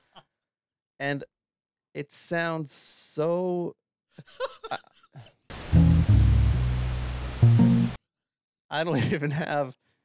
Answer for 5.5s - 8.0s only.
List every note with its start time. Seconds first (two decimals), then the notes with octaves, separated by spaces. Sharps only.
5.73 E1 A#1 E3 C#4
6.09 C2 G#2
6.53 B1
7.42 A#2
7.59 B2 F3 F#3 A#3